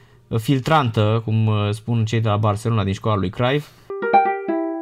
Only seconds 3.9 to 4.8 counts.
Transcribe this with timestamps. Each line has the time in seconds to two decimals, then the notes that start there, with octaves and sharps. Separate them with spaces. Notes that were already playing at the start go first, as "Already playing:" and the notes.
Already playing: G4
4.02 A#4
4.13 G5
4.25 G4
4.48 E4